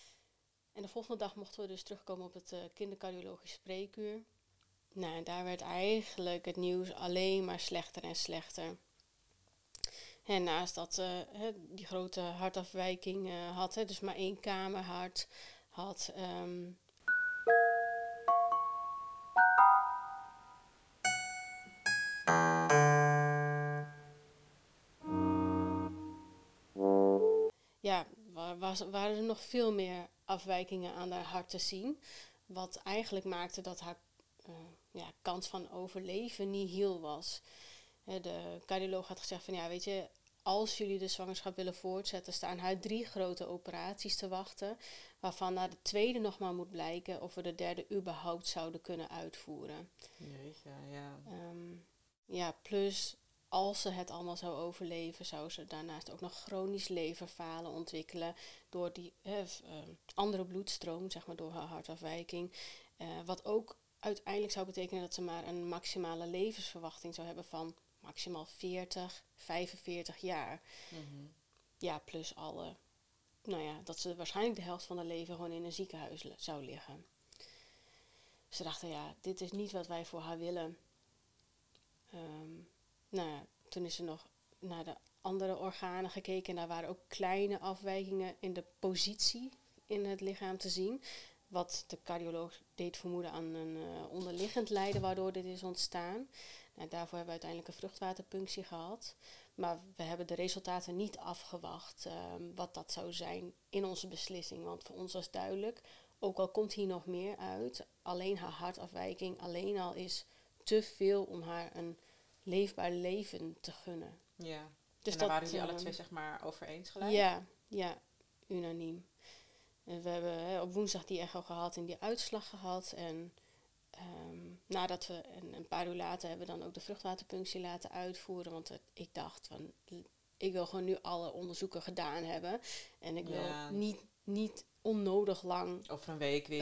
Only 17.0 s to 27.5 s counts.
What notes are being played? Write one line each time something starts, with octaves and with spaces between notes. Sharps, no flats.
F#6
A#4 F5 G#6
F5 C#6
C#6
F#5 A#5 F#6 G6
G5 A#5 B5 D#6 F6
F#5
G#5
E2
D3
F#2 D#4
G2
A4